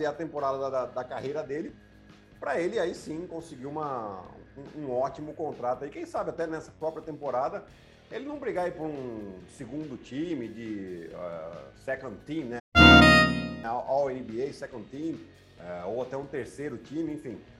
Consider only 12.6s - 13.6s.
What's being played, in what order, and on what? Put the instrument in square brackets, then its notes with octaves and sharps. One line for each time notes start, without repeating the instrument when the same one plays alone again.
[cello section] D#2 C#3 F3 B3 D#4 [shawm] F5
[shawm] D#5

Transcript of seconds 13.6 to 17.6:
All NBA second team, uh, ou até um terceiro time, enfim.